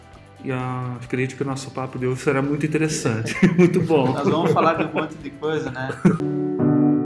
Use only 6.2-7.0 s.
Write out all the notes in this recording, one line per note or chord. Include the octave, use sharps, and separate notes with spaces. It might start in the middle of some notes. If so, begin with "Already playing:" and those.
Already playing: D3 F#3
B2 D3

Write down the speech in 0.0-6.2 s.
E a, acredito que o nosso papo de hoje será muito interessante, muito bom. Nós vamos falar de um monte de coisa, né?